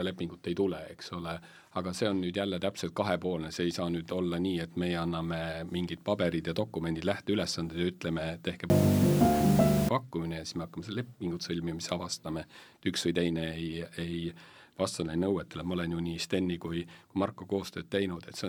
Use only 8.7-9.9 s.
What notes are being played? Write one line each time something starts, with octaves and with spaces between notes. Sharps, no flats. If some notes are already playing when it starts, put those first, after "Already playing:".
Already playing: G1 G2 D3 F3 D#5
G1
G2 D3 F3
D2 F5
D3 G3
D2 E5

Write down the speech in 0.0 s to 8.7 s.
lepingut ei tule, eks ole, aga see on nüüd jälle täpselt kahepoolne, see ei saa nüüd olla nii, et meie anname mingid paberid ja dokumendid, lähteülesanded ja ütleme, tehke